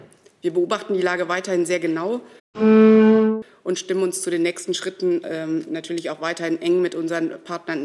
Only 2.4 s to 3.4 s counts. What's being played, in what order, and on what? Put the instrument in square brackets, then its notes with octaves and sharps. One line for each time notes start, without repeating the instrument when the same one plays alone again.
[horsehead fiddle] A3